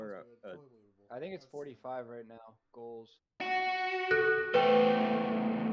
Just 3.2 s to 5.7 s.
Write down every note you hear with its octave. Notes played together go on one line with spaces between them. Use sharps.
F#4
A4 F#6 A#6
E2 A3 B4 C5 G5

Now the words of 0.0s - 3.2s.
we're a, good. a Totally believable. I think it's 45 right now goals.